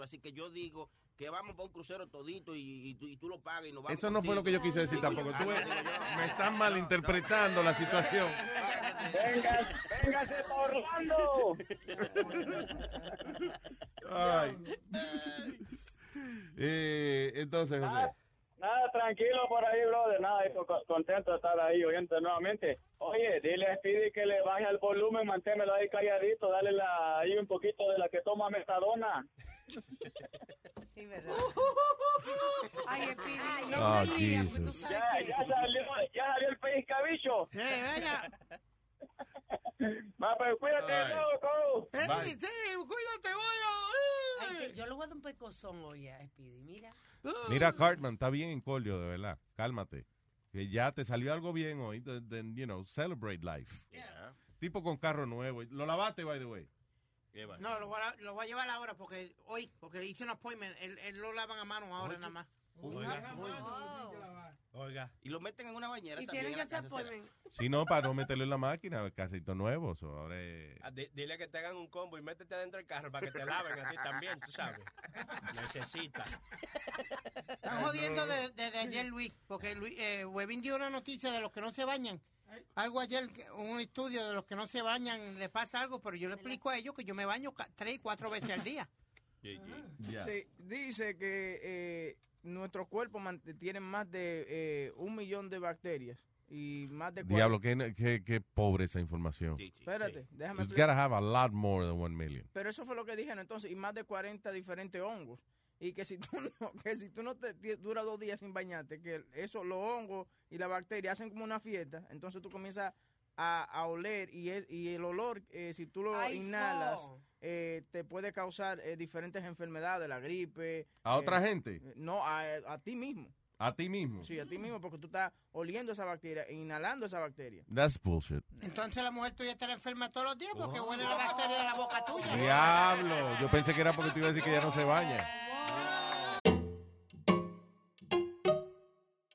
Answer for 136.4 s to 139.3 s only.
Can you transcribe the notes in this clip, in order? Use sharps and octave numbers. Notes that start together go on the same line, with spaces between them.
F2 A2 C3 B3 A#5 B5
G#2 F3 B5 C#6
F4 G#5
F#4 D#5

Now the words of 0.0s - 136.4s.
Así que yo digo que vamos para un crucero todito y, y tú, y tú lo pagas y nos vamos Eso no fue lo que yo quise decir tampoco. Tú me están malinterpretando la situación. Venga, véngase pa' Orlando. Ay. Eh, entonces, José. Nada, tranquilo por ahí, brother. Nada, contento de estar ahí oyendo nuevamente. Oye, dile a Speedy que le baje el volumen, manténmelo ahí calladito, dale la, ahí un poquito de la que toma metadona. Sí, ¿verdad? Ay, Speedy, no Ah, ría, porque Jesus. tú sabes Ya, que- ya salió, ya salió el pescabicho. Sí, venga. Pues cuídate, loco. Sí, Bye. sí, cuídate. Ay, que yo le voy a dar un pecozón hoy a Speedy, mira. Mira, Cartman, está bien en colio, de verdad. Cálmate. Que ya te salió algo bien hoy. Then, then, you know, celebrate life. Tipo con carro nuevo. Lo lavaste, by the way. No, lo voy, a, lo voy a llevar ahora porque hoy, porque hice un appointment. Él, él lo lavan a mano ahora nada más. Oiga. Oiga. Y lo meten en una bañera Y también. tienen que hacer appointment. Si no, para no meterlo en la máquina, el carrito nuevo. so, ahora es- Ah, di- Dile que te hagan un combo y métete adentro del carro para que te laven a ti también, tú sabes. Necesita. Están jodiendo desde de, ayer, Luis, porque Luis, eh, Webin dio una noticia de los que no se bañan. Algo ayer, un estudio de los que no se bañan, le pasa algo, pero yo le explico a ellos que yo me baño tres y cuatro veces al día. Sí, dice que eh, nuestro cuerpo tiene más de eh, un millón de bacterias y más de Diablo, qué, qué, qué pobre esa información. Espérate, déjame It's explicar. gotta have a lot more than one million. Pero eso fue lo que dijeron entonces, y más de 40 diferentes hongos. Y que si tú no, que si tú no te ti- dura dos días sin bañarte, que eso, los hongos y la bacteria hacen como una fiesta, entonces tú comienzas a, a oler y es y el olor, eh, si tú lo Ay, inhalas, fo. Eh, te puede causar eh, diferentes enfermedades, la gripe. ¿A eh, otra gente? No, a, a ti mismo. A ti mismo. Sí, a ti mismo, porque tú estás oliendo esa bacteria e inhalando esa bacteria. That's bullshit. Entonces la mujer tuya estará enferma todos los días porque huele la bacteria de la boca tuya. Diablo. Yo pensé que era porque te iba a decir que ya no se baña.